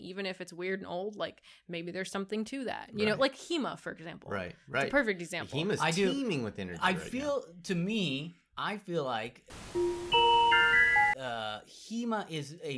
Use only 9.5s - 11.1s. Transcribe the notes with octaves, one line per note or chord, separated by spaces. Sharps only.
F4
A#4 A#5 E7 F#7
F6 G6 A6 C7 F7
G#6 B6
G#5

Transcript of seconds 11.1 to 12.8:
uh Hema is a